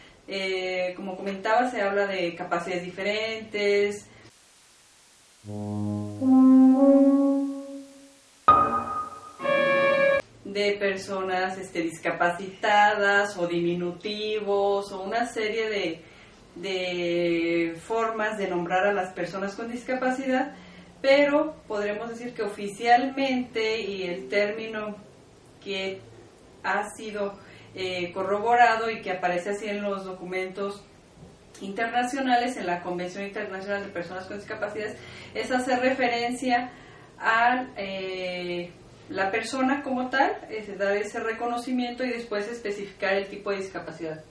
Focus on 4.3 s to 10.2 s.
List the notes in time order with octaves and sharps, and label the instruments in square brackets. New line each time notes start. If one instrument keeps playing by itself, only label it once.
[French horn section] G#2
C4
C#4
[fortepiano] D#6
[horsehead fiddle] C#5 D5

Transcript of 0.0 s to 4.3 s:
Eh, como comentaba, se habla de capacidades diferentes,